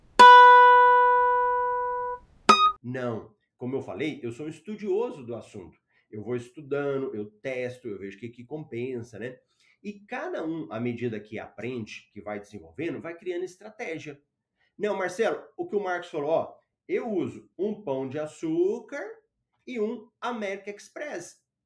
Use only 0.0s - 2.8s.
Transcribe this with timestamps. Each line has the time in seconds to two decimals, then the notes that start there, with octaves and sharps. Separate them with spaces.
0.19 B4
2.49 D#6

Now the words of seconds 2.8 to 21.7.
Não. Como eu falei, eu sou um estudioso do assunto. Eu vou estudando, eu testo, eu vejo o que, que compensa, né? E cada um, à medida que aprende, que vai desenvolvendo, vai criando estratégia. Não, Marcelo, o que o Marcos falou, ó, eu uso um pão de açúcar e um American Express.